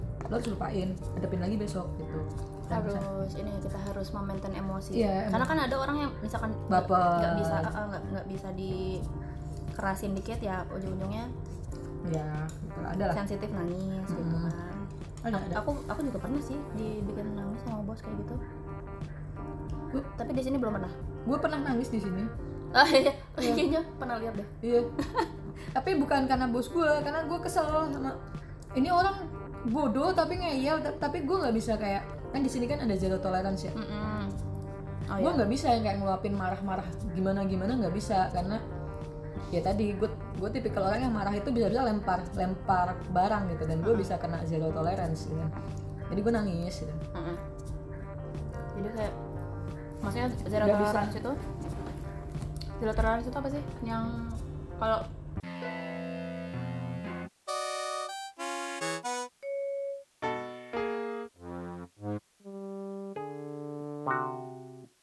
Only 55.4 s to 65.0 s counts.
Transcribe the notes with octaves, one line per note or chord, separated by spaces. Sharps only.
F2
B4 E5
B2
G#3 F4 F#4
F#4 D5 D#5
G5
C#4 F4
E3 G#4 C#5
B3 B4 F#5
C#5
B2 A4
A#3 G#4
F2
G#2
G3
D3 G#4
C3 F#4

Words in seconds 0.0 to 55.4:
lu harus lupain hadapin lagi besok gitu. Harus ini kita harus memaintain emosi. Iya, karena kan ada orang yang misalkan Baper. nggak bisa nggak nggak bisa dikerasin dikit ya ujung-ujungnya ya gitu ada lah. sensitif nangis gitu Hmm. kan. Ada aku, ada. aku aku juga pernah sih dibikin nangis sama bos kayak gitu. Gua- tapi di sini belum pernah. gue pernah nangis di sini. Ah iya. Kayaknya pernah lihat deh. Iya. Tapi bukan karena bos gue karena gue kesel sama ini orang bodoh tapi ngeyel ta- tapi gue nggak bisa kayak kan di sini kan ada zero tolerance ya? Mm-mm. oh gue iya. nggak bisa yang kayak ngeluapin marah-marah gimana gimana nggak bisa karena ya tadi gue gue tipikal orang yang marah itu bisa-bisa lempar lempar barang gitu dan gue bisa kena zero tolerance gitu jadi gue nangis gitu. Mm-mm. jadi kayak maksudnya zero bisa. tolerance itu? Zero tolerance itu apa sih? Yang kalau